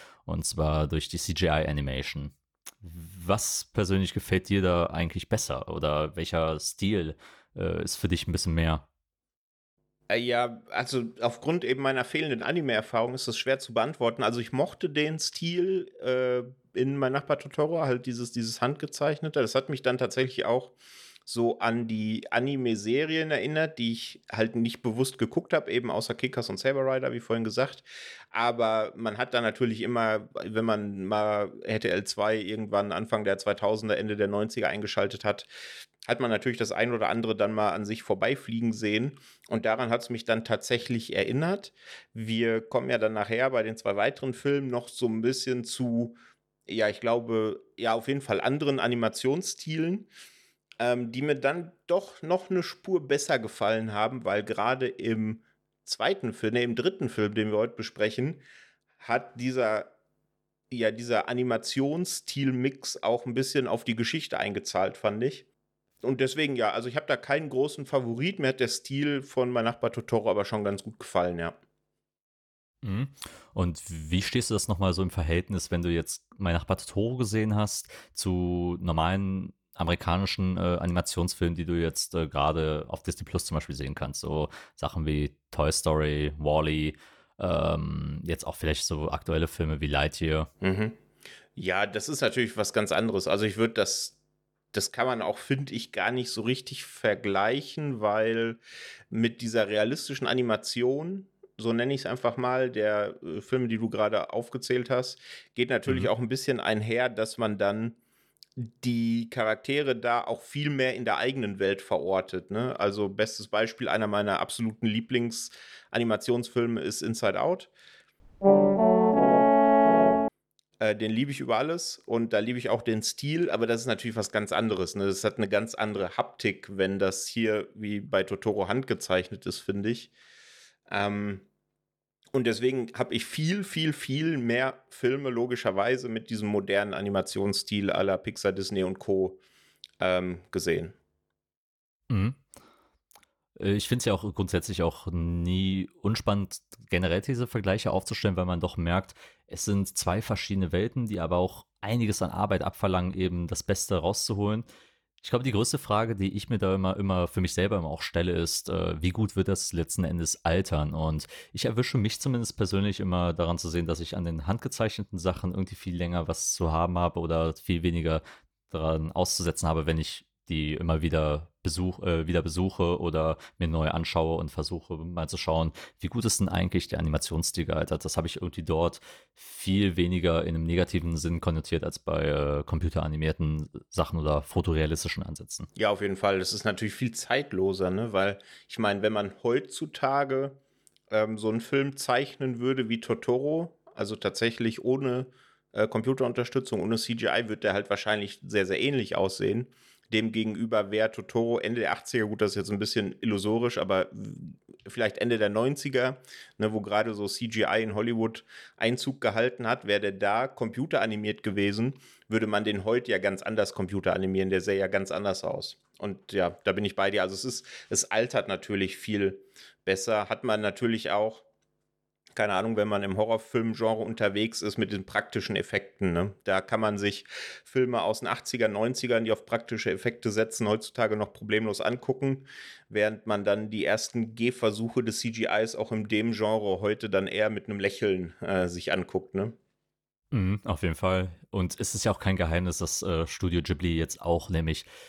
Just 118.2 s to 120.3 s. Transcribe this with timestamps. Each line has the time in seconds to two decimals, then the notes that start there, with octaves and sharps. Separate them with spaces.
118.43 E2 D3 F#3 G3
118.77 F#3 A3
119.13 C#2 B2 F#3 A3 C#4
119.83 F#2 C#3 E3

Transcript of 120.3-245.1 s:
Äh, den liebe ich über alles und da liebe ich auch den Stil, aber das ist natürlich was ganz anderes. Ne? Das hat eine ganz andere Haptik, wenn das hier wie bei Totoro handgezeichnet ist, finde ich. Ähm, und deswegen habe ich viel, viel, viel mehr Filme logischerweise mit diesem modernen Animationsstil aller Pixar, Disney und Co. Ähm, gesehen. Mhm. Äh, ich finde es ja auch grundsätzlich auch nie unspannend, generell diese Vergleiche aufzustellen, weil man doch merkt, es sind zwei verschiedene Welten, die aber auch einiges an Arbeit abverlangen, eben das Beste rauszuholen. Ich glaube, die größte Frage, die ich mir da immer, immer für mich selber immer auch stelle, ist, äh, wie gut wird das letzten Endes altern? Und ich erwische mich zumindest persönlich immer daran zu sehen, dass ich an den handgezeichneten Sachen irgendwie viel länger was zu haben habe oder viel weniger daran auszusetzen habe, wenn ich die immer wieder besuch, äh, wieder besuche oder mir neu anschaue und versuche mal zu schauen, wie gut ist denn eigentlich der Animationsstil gealtert. Das habe ich irgendwie dort viel weniger in einem negativen Sinn konnotiert als bei äh, computeranimierten Sachen oder fotorealistischen Ansätzen. Ja, auf jeden Fall. Das ist natürlich viel zeitloser, ne? weil ich meine, wenn man heutzutage ähm, so einen Film zeichnen würde wie Totoro, also tatsächlich ohne äh, Computerunterstützung, ohne CGI, wird der halt wahrscheinlich sehr, sehr ähnlich aussehen. Demgegenüber wäre Totoro Ende der 80er, gut, das ist jetzt ein bisschen illusorisch, aber vielleicht Ende der 90er, ne, wo gerade so CGI in Hollywood Einzug gehalten hat, wäre der da computeranimiert gewesen, würde man den heute ja ganz anders computeranimieren, der sähe ja ganz anders aus. Und ja, da bin ich bei dir. Also es ist, es altert natürlich viel besser, hat man natürlich auch keine Ahnung, wenn man im Horrorfilmgenre unterwegs ist mit den praktischen Effekten. Ne? Da kann man sich Filme aus den 80er, 90ern, die auf praktische Effekte setzen, heutzutage noch problemlos angucken, während man dann die ersten Gehversuche des CGIs auch in dem Genre heute dann eher mit einem Lächeln äh, sich anguckt. Ne? Mhm, auf jeden Fall. Und es ist ja auch kein Geheimnis, dass äh, Studio Ghibli jetzt auch nämlich